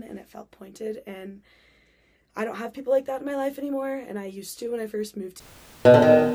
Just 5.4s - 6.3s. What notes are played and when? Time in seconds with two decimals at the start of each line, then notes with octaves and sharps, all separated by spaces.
5.85 B2
5.94 D3
6.02 D#3